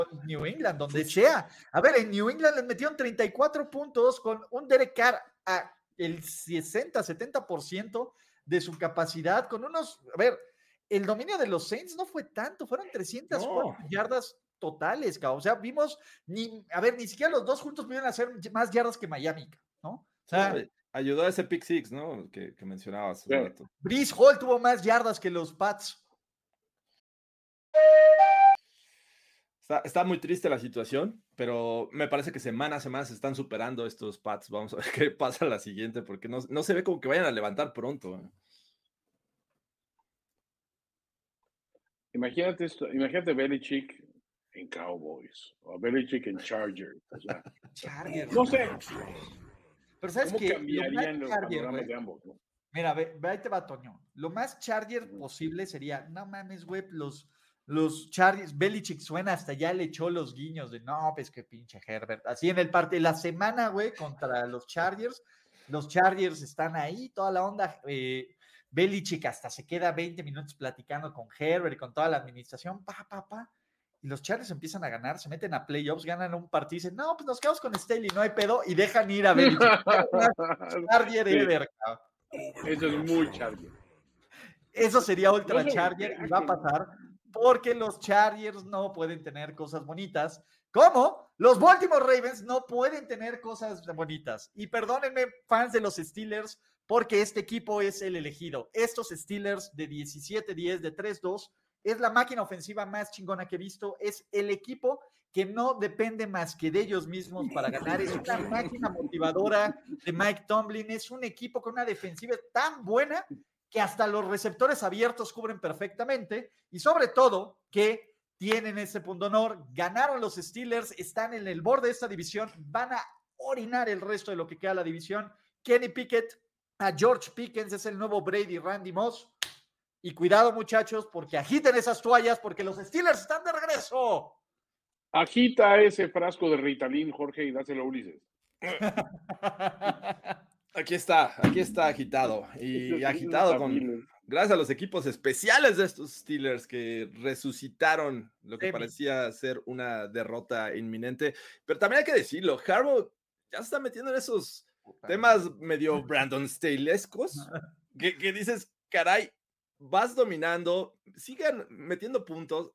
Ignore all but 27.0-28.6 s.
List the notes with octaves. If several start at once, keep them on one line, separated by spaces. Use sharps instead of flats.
D#5
G5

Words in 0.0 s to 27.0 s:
New England, donde sea. A ver, en New England les metieron 34 puntos con un Derek Carr a el 60, 70% de su capacidad, con unos, a ver, el dominio de los Saints no fue tanto, fueron 300 no. yardas totales, cabrón. O sea, vimos, ni, a ver, ni siquiera los dos juntos pudieron hacer más yardas que Miami, ¿no? O sea, sí, ayudó a ese pick six, ¿no? Que, que mencionabas. Sí. Brice Hall tuvo más yardas que los Pats.